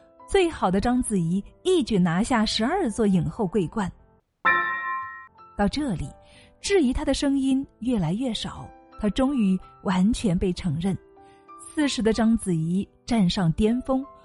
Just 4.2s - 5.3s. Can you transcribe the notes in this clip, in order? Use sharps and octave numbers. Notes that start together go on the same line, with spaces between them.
C6 E6 A6 A#6 D7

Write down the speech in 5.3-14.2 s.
到这里，质疑她的声音越来越少，她终于完全被承认。四十的章子怡站上巅峰，